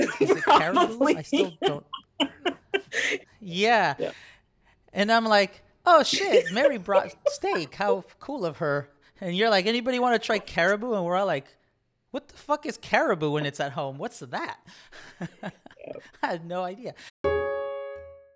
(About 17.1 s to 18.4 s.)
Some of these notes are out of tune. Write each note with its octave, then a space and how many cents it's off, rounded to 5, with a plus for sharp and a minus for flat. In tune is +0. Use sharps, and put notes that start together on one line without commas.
G#4 +0 C#5 +0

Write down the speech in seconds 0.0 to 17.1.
is it caribou? I still don't yeah. yeah. And I'm like, oh shit, Marie brought steak. How cool of her. And you're like, anybody want to try caribou? And we're all like, what the fuck is caribou when it's at home? What's that? I had no idea.